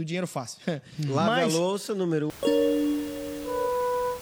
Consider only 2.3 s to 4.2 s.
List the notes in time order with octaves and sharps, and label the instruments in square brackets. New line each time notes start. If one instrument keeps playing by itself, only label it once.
[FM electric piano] D4 A#4 C#5
[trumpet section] B4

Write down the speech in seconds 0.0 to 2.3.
dinheiro fácil. Lave Mas- a louça, número